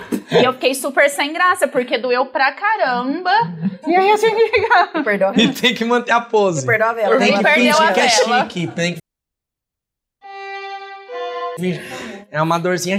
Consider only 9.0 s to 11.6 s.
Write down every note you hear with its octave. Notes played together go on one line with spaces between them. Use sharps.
G4
F4 B4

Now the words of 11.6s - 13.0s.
fingir. É uma dorzinha